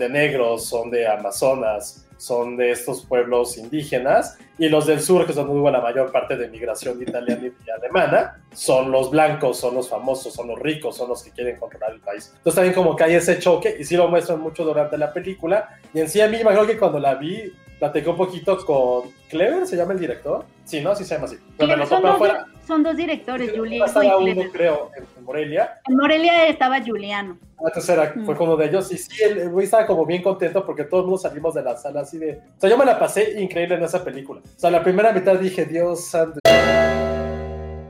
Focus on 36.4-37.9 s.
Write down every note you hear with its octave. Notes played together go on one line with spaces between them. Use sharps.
D#2 C#5 E5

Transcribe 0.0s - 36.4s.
de negros, son de amazonas, son de estos pueblos indígenas, y los del sur, que es donde hubo la mayor parte de migración italiana y alemana, son los blancos, son los famosos, son los ricos, son los que quieren controlar el país. Entonces también como que hay ese choque, y sí lo muestran mucho durante la película, y en sí a mí me acuerdo que cuando la vi, platicé un poquito con Clever, ¿se llama el director? Sí, ¿no? Sí se llama así. Pero son, dos, son dos directores, Estaba y uno, creo, en Morelia. En Morelia estaba Juliano. Antes era, fue con uno de ellos. Y sí, el güey estaba como bien contento porque todos mundo salimos de la sala así de. O sea, yo me la pasé increíble en esa película. O sea, la primera mitad dije, Dios santo.